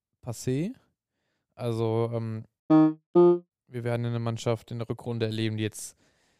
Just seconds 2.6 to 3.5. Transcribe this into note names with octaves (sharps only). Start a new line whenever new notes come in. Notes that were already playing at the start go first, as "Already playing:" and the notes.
D#3
F3